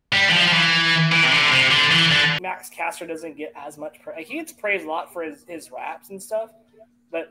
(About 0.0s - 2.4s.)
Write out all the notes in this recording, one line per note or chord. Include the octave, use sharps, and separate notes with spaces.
G3
E3
F3
F3
E3
E3
C3
D3
C3
D3
E3
D3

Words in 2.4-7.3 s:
Max Caster doesn't get as much praise. Like, he gets praised a lot for his, his raps and stuff. But